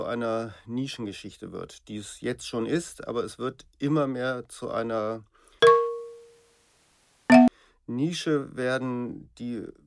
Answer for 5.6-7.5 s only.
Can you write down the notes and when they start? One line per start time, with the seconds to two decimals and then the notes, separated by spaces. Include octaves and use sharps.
5.62 A#4 C#6
7.30 B3 E5 F#5